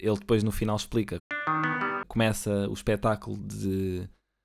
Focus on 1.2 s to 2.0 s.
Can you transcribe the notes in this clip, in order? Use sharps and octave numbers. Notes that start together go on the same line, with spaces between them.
D4
D#3
B3
G3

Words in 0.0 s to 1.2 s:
Ele depois no final explica.